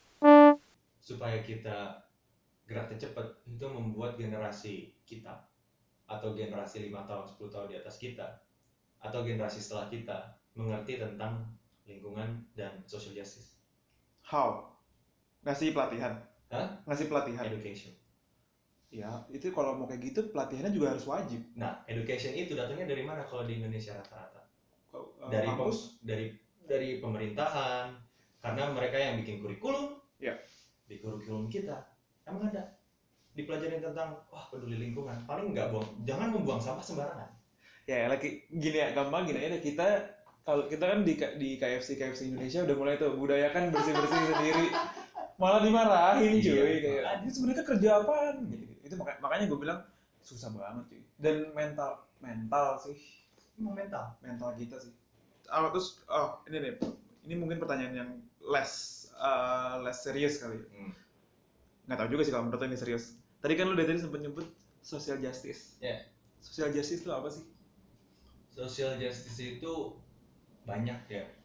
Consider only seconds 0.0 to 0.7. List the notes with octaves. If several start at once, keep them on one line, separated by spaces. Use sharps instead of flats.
D4